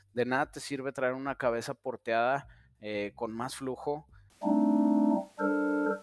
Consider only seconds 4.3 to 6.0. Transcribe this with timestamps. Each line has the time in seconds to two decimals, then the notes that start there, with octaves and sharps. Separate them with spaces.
4.43 G3 A3 C4 D4 D#4
5.39 G3 D4 A4 A#4 C5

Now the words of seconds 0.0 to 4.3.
De nada te sirve traer una cabeza porteada eh, con más flujo